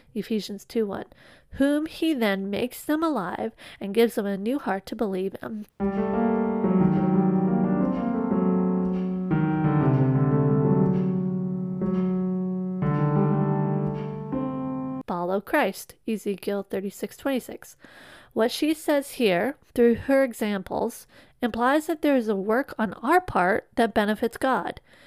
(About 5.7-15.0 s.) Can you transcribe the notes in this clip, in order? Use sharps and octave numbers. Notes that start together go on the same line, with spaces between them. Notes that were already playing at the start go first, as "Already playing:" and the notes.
G3
A3
A#3
F#3
D#3
F#3
G3
A#3
D4
C4
A#3
A3
F#3
D#3
D3
C3
C3
D3
A3
G3
F#3
F#3
D3
D#3
G3
A3
C4